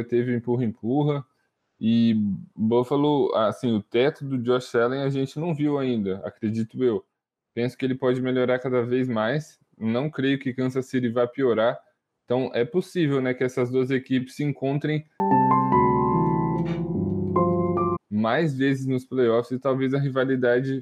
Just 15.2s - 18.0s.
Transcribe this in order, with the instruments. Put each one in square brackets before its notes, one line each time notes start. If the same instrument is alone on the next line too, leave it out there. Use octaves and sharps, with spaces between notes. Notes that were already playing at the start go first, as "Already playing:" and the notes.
Already playing: [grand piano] G3 G5 A5
C3 A5
C6
D2 B5
E3
F3
G2
F3 C6
F3 D6